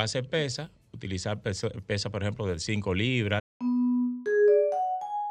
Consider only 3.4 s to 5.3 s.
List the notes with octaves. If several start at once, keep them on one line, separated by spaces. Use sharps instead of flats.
B3
G#4
D5
F#5
G#5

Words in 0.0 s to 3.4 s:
a hacer pesa, utilizar pesa, pesa, por ejemplo, de 5 libras,